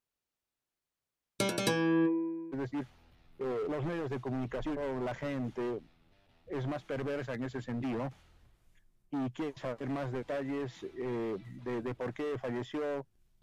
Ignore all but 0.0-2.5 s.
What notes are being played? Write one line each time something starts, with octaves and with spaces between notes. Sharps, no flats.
G3
F2
G3
E3